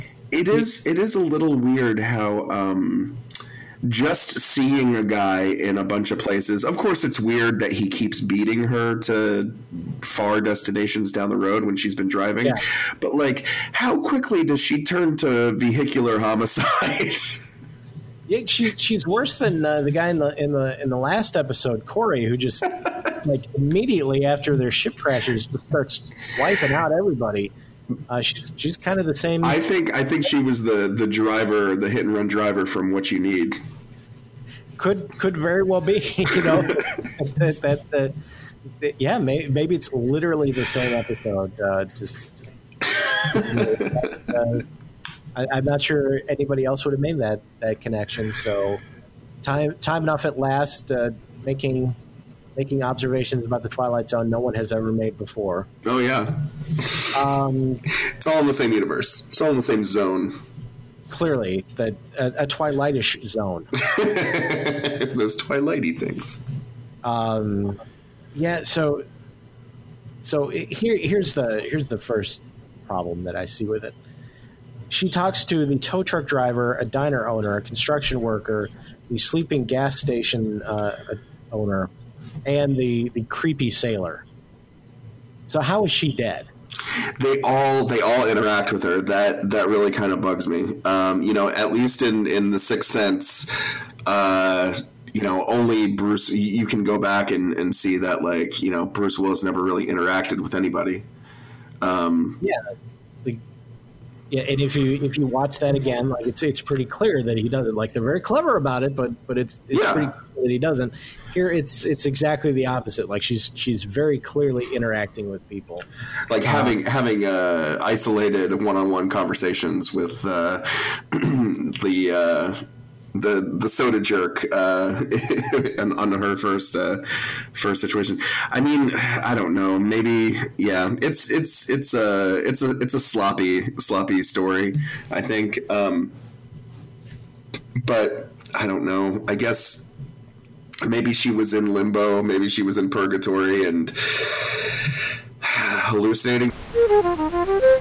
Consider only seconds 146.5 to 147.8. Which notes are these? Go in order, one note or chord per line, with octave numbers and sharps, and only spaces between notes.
A#4
G#4
F4
D#4
F4
G4
C5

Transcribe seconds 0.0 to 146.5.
him. It is it is a little weird how um, just seeing a guy in a bunch of places. Of course, it's weird that he keeps beating her to far destinations down the road when she's been driving. Yeah. But like, how quickly does she turn to vehicular homicide? Yeah, she, she's worse than uh, the guy in the in the in the last episode, Corey, who just like immediately after their ship crashes just starts wiping out everybody. Uh, she's she's kind of the same. I think I think she was the the driver, the hit and run driver from What You Need. could could very well be. You know, that, that, uh, that- yeah, may, maybe it's literally the same episode. Uh, just, just that's, uh, I, I'm not sure anybody else would have made that that connection. So, time time enough at last, uh, making making observations about the Twilight Zone no one has ever made before. Oh yeah, Um, it's all in the same universe. It's all in the same zone. clearly, that a, a Twilightish zone. Those twilighty things. Um, yeah. So, so here, here's the here's the first problem that I see with it. She talks to the tow truck driver, a diner owner, a construction worker, the sleeping gas station uh, owner, and the the creepy sailor. So how is she dead? They all they all interact with her. That that really kind of bugs me. Um, you know, at least in in the Sixth Sense, uh, you know, only Bruce. You can go back and, and see that like you know Bruce Willis never really interacted with anybody. Um, Yeah. The, yeah, and if you if you watch that again, like it's it's pretty clear that he doesn't. Like they're very clever about it, but but it's it's Yeah. pretty clear that he doesn't. Here, it's it's exactly the opposite. Like she's she's very clearly interacting with people. like having having uh, isolated one on one conversations with uh, the. Uh, the the soda jerk uh, on, on her first uh, first situation. I mean, I don't know. Maybe yeah. It's it's it's a it's a it's a sloppy sloppy story. I think, um, but I don't know. I guess maybe she was in limbo. Maybe she was in purgatory and hallucinating